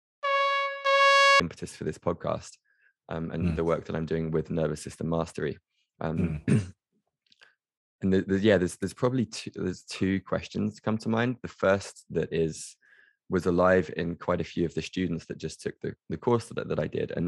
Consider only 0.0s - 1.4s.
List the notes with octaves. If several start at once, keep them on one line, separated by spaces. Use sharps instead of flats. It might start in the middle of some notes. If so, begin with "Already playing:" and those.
C#5
C#5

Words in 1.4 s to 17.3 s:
impetus for this podcast um and Mm. the work that i'm doing with nervous system mastery. Um and the, the, yeah there's there's probably two there's two questions come to mind. The first that is was alive in quite a few of the students that just took the, the course that, that i did and